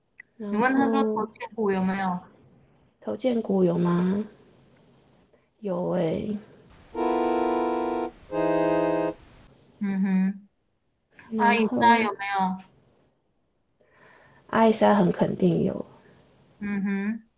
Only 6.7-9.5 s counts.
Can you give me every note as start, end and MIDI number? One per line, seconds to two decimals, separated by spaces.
6.95 8.05 59
6.95 8.05 64
6.95 8.05 65
6.95 8.05 69
6.95 8.05 70
8.31 9.08 52
8.31 9.08 63
8.31 9.08 68
8.31 9.08 72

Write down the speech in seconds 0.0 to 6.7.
你问他说头肩骨有没有？头肩骨有吗？有哎、欸。